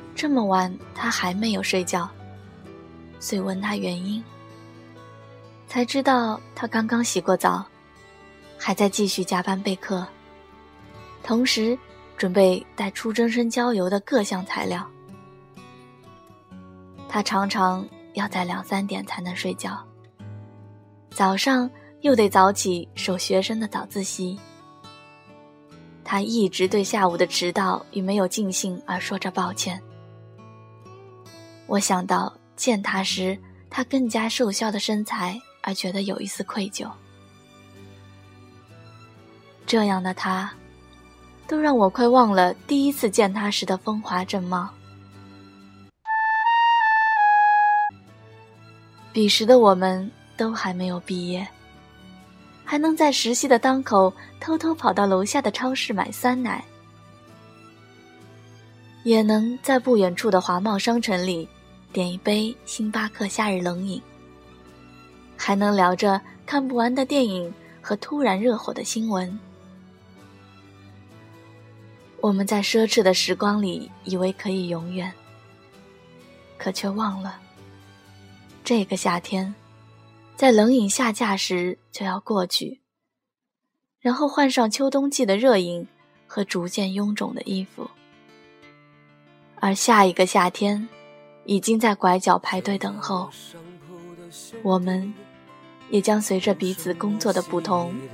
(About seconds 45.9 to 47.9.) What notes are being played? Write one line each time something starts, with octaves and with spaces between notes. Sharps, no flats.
A5
A#5
A5
G#5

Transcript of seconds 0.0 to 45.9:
这么晚他还没有睡觉。遂问他原因，才知道他刚刚洗过澡，还在继续加班备课，同时准备带出征生郊游的各项材料。他常常要在两三点才能睡觉，早上又得早起守学生的早自习。他一直对下午的迟到与没有尽兴而说着抱歉。我想到。见他时，他更加瘦削的身材，而觉得有一丝愧疚。这样的他，都让我快忘了第一次见他时的风华正茂。